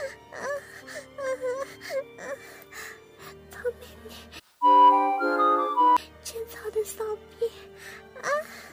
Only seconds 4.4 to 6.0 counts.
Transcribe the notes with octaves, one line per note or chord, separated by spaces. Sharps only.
D4 G4 C5 B5
G5
D4 F4 G#4 C5 F6
D#6
D6
D#4 B4 B5